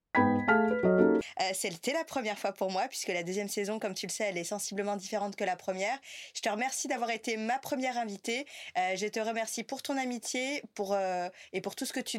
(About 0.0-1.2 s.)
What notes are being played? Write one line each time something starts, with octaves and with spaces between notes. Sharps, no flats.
G#2 B3 G5 B5 G#6 B6
A3 G#4 F5 A5 F6 B6
B4
F#3 A4 C#5 D#5
A#3 C#4 D#4 F#4 G4 A4